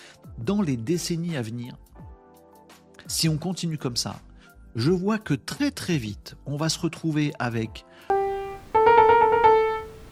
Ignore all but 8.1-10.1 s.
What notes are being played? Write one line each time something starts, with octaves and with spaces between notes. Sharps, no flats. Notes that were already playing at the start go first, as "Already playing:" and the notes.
Already playing: G4
A4
A#4
A4
A#4
A4
A#4
A4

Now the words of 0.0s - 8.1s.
Dans les décennies à venir, si on continue comme ça, je vois que très très vite, on va se retrouver avec